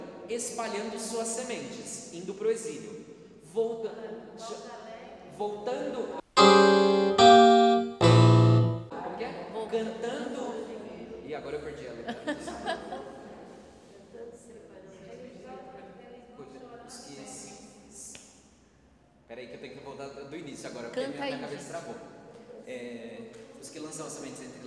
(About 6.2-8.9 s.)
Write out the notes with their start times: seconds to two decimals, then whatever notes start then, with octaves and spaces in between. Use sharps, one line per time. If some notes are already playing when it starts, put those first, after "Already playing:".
6.37 G3 C#4 G4 G#4 C5
7.19 A#3 G4
8.01 A#1 E3 B4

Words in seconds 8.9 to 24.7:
como que é? Cantando. E agora eu perdi a letra. Esqueci. Peraí que eu tenho que voltar do início agora, porque Canta minha, minha cabeça travou. É, os que lançam as sementes entre